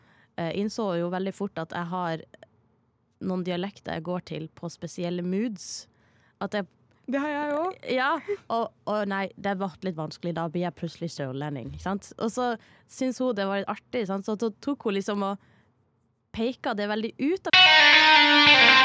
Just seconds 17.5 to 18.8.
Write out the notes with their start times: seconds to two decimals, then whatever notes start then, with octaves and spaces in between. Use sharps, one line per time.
17.54 F#4
17.66 D#4
17.80 D4
17.93 D#4
18.16 D4
18.47 D4
18.54 C4
18.61 A#3
18.68 C4